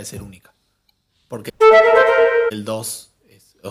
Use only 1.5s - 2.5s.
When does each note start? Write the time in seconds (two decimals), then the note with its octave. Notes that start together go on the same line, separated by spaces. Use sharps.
1.60 A4
1.72 E5
1.83 A#4
1.95 C5
2.06 A#4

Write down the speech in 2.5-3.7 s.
el 2, es, o